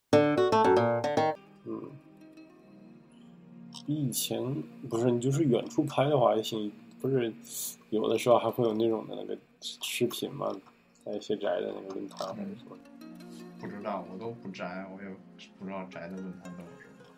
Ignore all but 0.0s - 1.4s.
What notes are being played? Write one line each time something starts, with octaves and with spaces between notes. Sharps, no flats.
D3
F#4
A3
F#2
A#2
D3
D#3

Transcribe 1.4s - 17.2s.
嗯，比以前不是你就是远处拍的话还行，不是有的时候还会有那种的那个视频嘛，在一些宅的那个论坛还是什么，不知道，我都不宅，我也不知道宅的论坛都有什么。